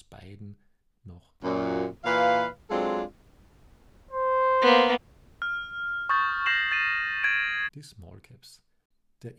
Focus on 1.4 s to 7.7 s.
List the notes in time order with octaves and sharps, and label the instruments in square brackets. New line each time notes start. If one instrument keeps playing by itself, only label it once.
[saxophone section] F#2 A#2
A#2 E3 B4 F5
F#3 G#3 C4 D4 F4 A4
[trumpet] C5
[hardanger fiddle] A#3 B3
[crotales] F6
C#6 D#6 G6 A6
C#6 G6 A#6 C7 E7 F#7
A6 D#7
G6 G#6 D7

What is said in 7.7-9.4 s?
die Small Caps. Der